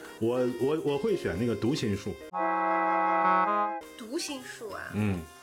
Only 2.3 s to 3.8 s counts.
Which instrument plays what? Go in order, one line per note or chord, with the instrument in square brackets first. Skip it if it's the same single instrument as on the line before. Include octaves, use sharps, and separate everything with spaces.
[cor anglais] F#3 [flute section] E4 C5 E5 G#5
[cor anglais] F#3
G#3